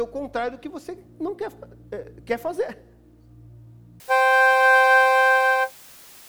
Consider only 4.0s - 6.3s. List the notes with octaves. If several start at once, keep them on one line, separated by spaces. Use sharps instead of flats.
C5 G5